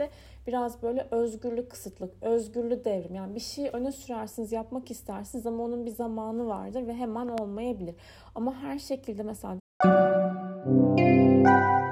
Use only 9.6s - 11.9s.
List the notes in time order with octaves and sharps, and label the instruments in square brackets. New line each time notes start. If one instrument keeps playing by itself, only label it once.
[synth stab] F#3 D5 F#5
[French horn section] G2 C3
[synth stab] F4
F#5 G5 B5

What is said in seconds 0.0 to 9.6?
de biraz böyle özgürlük kısıtlık, özgürlük devrim. Yani bir şeyi öne sürersiniz, yapmak istersiniz ama onun bir zamanı vardır ve hemen olmayabilir. Ama her şekilde mesela